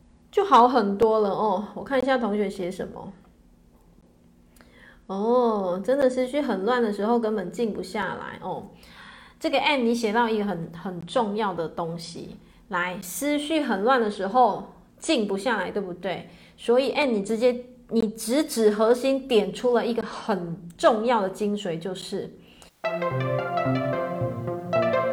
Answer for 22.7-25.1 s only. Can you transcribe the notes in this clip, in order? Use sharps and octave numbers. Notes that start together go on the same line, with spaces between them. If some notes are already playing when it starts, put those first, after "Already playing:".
F3 E5
C5
C3
D5
F3 F5
E5
C3
D5
F3 C5
A#2
F3
A#2 E5
D5
C5